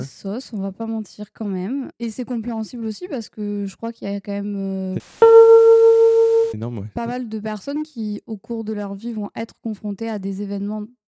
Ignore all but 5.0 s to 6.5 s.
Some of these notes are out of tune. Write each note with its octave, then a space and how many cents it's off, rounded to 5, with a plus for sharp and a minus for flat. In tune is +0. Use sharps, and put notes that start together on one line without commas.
A#4 -45